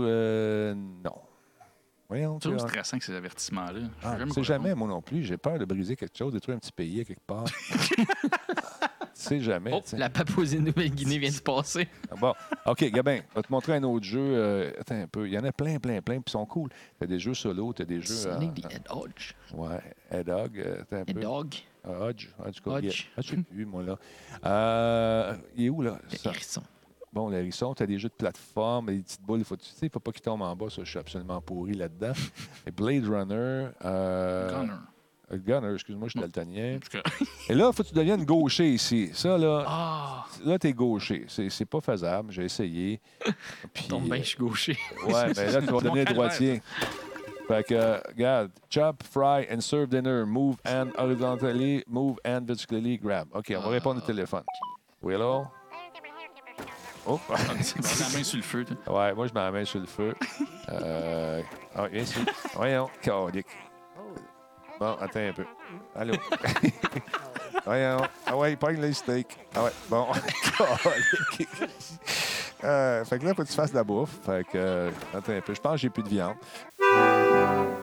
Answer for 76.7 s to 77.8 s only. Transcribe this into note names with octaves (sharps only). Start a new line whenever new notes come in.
G4 B4
A2 E3 B3
F#2 C#3 G3 B3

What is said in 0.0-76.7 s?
euh, non. Voyons. C'est toujours stressant que ces avertissements-là. Je Ah, sais jamais, moi non plus. J'ai peur de briser quelque chose, détruire un petit pays à quelque part. tu sais jamais. Oh, la Papouasie-Nouvelle-Guinée vient de se passer. Ah, Bon, OK, Gabin, je vais te montrer un autre jeu. euh, attends un peu. Il y en a plein, plein, plein, puis ils sont cool. Tu as des jeux solo, tu as des jeux. Sonic euh, the Hedgehog. Ouais, Hedgehog, euh, attends un peu. Hedgehog. Ah, Hodge, Hodge. Hodge. A- Ah, je sais plus, moi, là. Euh, il est où, là? Le Ça? hérisson. Bon, l'hérisson, tu as des jeux de plateforme, des petites boules. Il faut, tu sais, il faut pas qu'ils tombent en bas. Ça, je suis absolument pourri là-dedans. Et Blade Runner. Euh, Gunner. euh, Gunner, excuse-moi, je suis daltonien. Et là, il faut que tu deviennes gaucher ici. Ça, là, Ah! là tu es gaucher. C'est c'est pas faisable. J'ai essayé. Puis, Tombe bien, je suis gaucher. Ouais, mais là, tu vas devenir droitier. Fait que, euh, regarde, chop, fry and serve dinner. Move and horizontally, move and vertically, grab. OK, on va répondre au téléphone. Oui, alors? Oh! Tu mets la main sur le feu. toi. ouais, moi, je mets la main sur le feu. Euh, ah, viens ici. Voyons, calique. Bon, attends un peu. Allô? Voyons. Ah ouais, il pogne les steaks. Ah ouais, bon. Calique. Euh, fait que là, faut que tu fasses de la bouffe. Fait que, euh, attends un peu. Je pense que j'ai plus de viande.